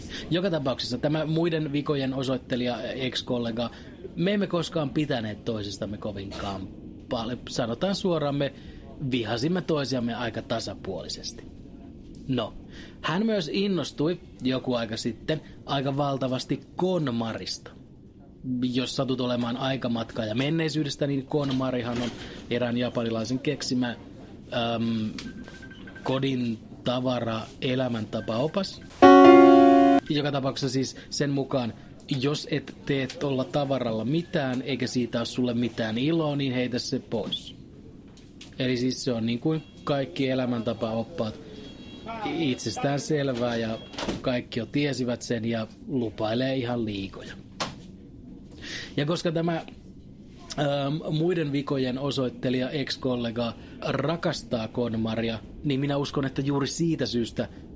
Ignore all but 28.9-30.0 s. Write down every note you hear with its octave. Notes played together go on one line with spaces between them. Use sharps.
C#4 F#4
F4 F5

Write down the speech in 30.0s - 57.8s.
Joka tapauksessa siis sen mukaan, jos et tee olla tavaralla mitään, eikä siitä ole sulle mitään iloa, niin heitä se pois. Eli siis se on niin kuin kaikki elämäntapaoppaat itsestään selvää ja kaikki jo tiesivät sen ja lupailee ihan liikoja. Ja koska tämä ähm, muiden vikojen osoittelija ex-kollega rakastaa konmaria, niin minä uskon, että juuri siitä syystä